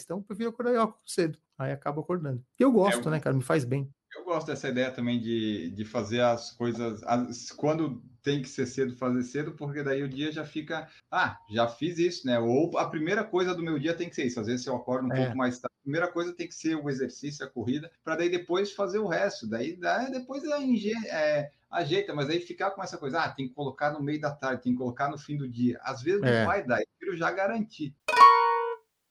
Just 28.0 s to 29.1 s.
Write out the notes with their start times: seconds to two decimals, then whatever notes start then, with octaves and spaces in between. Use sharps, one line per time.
28.08 D#5
28.12 B4
28.16 A#4
28.20 C#6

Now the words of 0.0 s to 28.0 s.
Então, eu prefiro acordar cedo. Aí acabo acordando. Eu gosto, é, né, cara? Me faz bem. Eu gosto dessa ideia também de, de fazer as coisas. As, quando tem que ser cedo, fazer cedo, porque daí o dia já fica. Ah, já fiz isso, né? Ou a primeira coisa do meu dia tem que ser isso. Às vezes eu acordo um é. pouco mais tarde. A primeira coisa tem que ser o exercício, a corrida, para daí depois fazer o resto. Daí, daí depois é, é, ajeita, mas aí ficar com essa coisa, ah, tem que colocar no meio da tarde, tem que colocar no fim do dia. Às vezes é. não vai dar, prefiro já garantir.